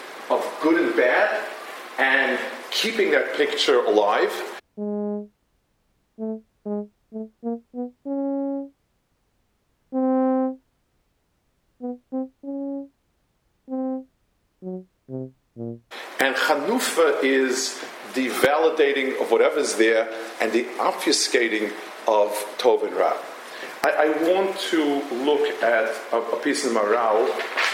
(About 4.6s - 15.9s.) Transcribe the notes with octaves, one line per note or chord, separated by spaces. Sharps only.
G#3
A3
G#3
A3
A#3
B3
C#4
C4
B3
C4
C#4
C4
F#3
C3
A#2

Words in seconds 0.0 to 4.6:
of good and bad and keeping that picture alive.